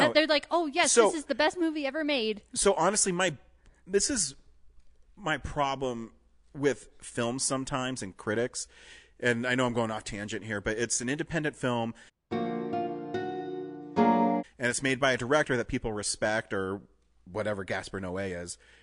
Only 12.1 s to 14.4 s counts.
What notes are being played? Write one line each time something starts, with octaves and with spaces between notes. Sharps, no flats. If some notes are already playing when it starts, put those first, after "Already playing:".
D3 F3 A#3 F4 F#4
F4
F#4
F#3 A#3 D4 F4 G#4